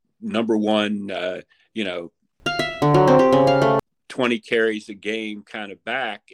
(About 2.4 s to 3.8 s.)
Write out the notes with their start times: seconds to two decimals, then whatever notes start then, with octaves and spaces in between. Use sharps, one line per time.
2.46 F5
2.59 E5
2.82 D3
2.94 F#3
3.07 C4
3.19 G4
3.32 C#3
3.47 F5
3.62 A3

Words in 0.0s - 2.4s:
number one, uh, you know,